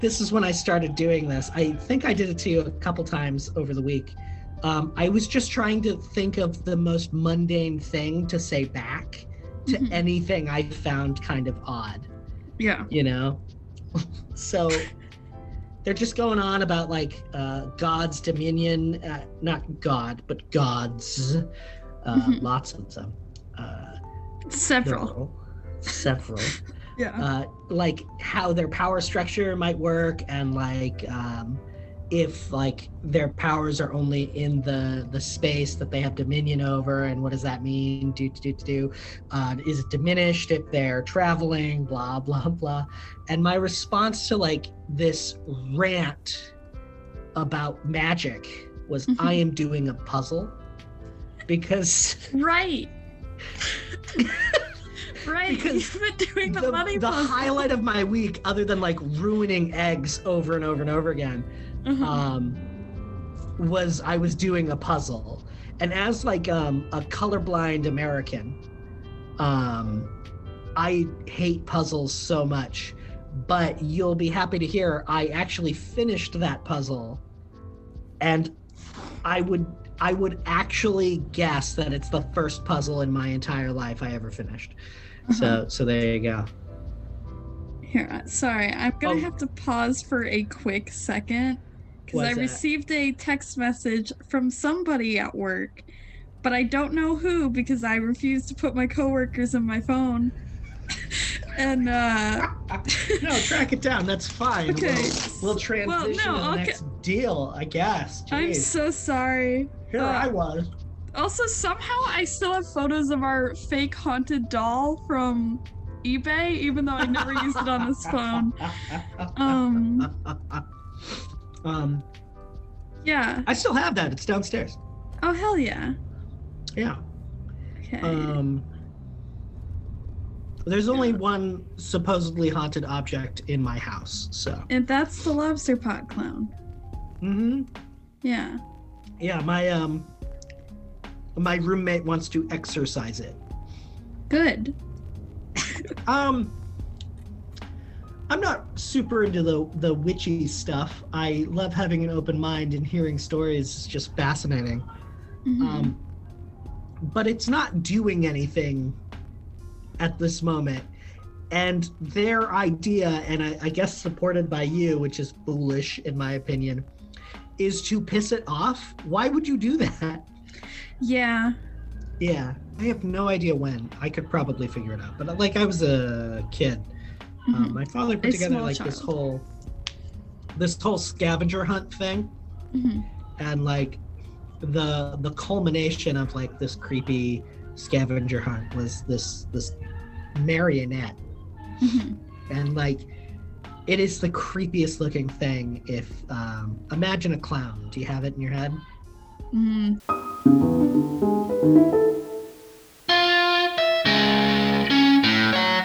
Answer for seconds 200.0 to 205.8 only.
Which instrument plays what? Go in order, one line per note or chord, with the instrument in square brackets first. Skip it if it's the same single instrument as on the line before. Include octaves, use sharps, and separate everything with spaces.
[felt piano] D#6
C#3
E2
D4
D3
G#3
B4
D#3
E4
A4
[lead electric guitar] F4
E5
C#3 G#3
C#4
A2
C#5 F#5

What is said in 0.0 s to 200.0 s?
this is when I started doing this. I think I did it to you a couple times over the week. Um, I was just trying to think of the most mundane thing to say back to Mhm. anything I found kind of odd. Yeah. you know so they're just going on about like uh god's dominion uh, not god but gods uh Mhm. lots of them uh Several. several Yeah. uh like how their power structure might work and like um if like their powers are only in the the space that they have dominion over and what does that mean do do do do uh, is it diminished if they're traveling blah blah blah and my response to like this rant about magic was Mhm. i am doing a puzzle because Right. right. Because You've been doing the, the, money the highlight of my week other than like ruining eggs over and over and over again Mhm. um, was I was doing a puzzle, and as like um, a colorblind American, um, I hate puzzles so much. But you'll be happy to hear I actually finished that puzzle, and I would I would actually guess that it's the first puzzle in my entire life I ever finished. So Uh-huh. so there you go. Here, uh, sorry, I'm gonna Oh. have to pause for a quick second because I that? received a text message from somebody at work, but I don't know who because I refuse to put my coworkers in my phone. and uh no, track it down. That's fine. Okay. We'll, we'll transition no, to the I'll next deal, I guess. I'm so sorry. Here uh, I was. Also, somehow I still have photos of our fake haunted doll from eBay, even though I never used it on this phone. Um, um, yeah. I still have that. It's downstairs. Oh hell yeah. Yeah. Okay. Um, there's only one supposedly haunted object in my house. So. and that's the lobster pot clown. Mm hmm Yeah. Yeah. My um. My roommate wants to exorcise it. Good. Um, I'm not super into the the witchy stuff. I love having an open mind and hearing stories is just fascinating. Mhm. Um, but it's not doing anything at this moment. And their idea, and I, I guess supported by you, which is foolish in my opinion, is to piss it off. Why would you do that? yeah. Yeah, I have no idea when. I could probably figure it out. But like I was a kid, Mhm. um, my father put A together like this whole this whole scavenger hunt thing Mhm. and like the the culmination of like this creepy scavenger hunt was this this marionette Mhm. and like it is the creepiest looking thing if um imagine a clown do you have it in your head Mhm.